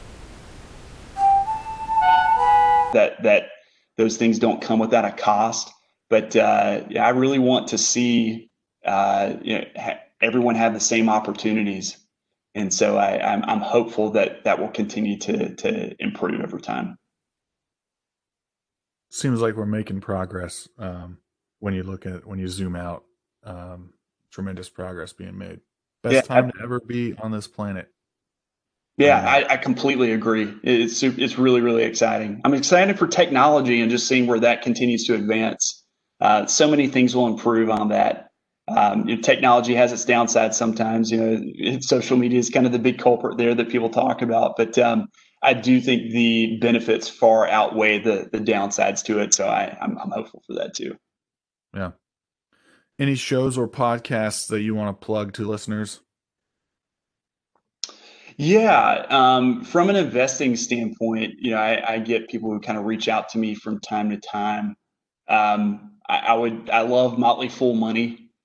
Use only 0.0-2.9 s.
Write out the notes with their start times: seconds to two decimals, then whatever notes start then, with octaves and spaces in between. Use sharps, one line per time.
1.17 G5
1.46 A5
2.02 F#5
2.38 B4 G#5